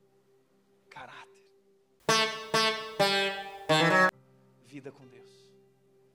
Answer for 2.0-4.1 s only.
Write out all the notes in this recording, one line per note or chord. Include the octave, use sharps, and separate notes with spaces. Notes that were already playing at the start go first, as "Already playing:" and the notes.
A3
A3
G3
D#3
E3
F#3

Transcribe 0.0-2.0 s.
caráter,